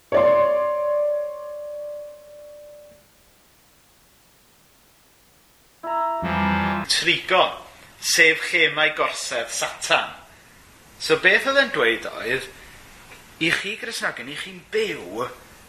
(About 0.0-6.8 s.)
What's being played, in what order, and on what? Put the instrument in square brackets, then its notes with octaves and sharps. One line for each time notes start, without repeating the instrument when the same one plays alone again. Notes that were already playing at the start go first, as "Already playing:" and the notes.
[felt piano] C#5 D5 C6
[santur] E4 A#5
[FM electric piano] F2 [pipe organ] E3 F3 [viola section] G3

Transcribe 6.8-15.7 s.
trigo, sef lle mae gorsedd Satan. So beth oedd yn dweud oedd, i chi Grisnogion, i chi'n byw